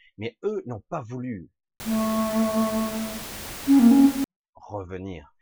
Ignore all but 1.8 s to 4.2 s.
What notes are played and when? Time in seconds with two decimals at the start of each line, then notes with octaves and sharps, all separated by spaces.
1.86 A3
3.67 C#4
3.79 A#3
3.91 C#4